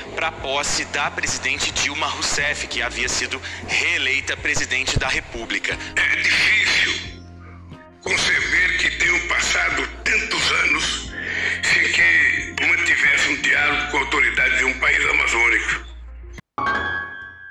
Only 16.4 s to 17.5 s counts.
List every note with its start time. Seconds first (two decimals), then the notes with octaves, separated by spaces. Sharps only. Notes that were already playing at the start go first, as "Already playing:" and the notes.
16.58 C#6
16.66 G6
16.75 G#6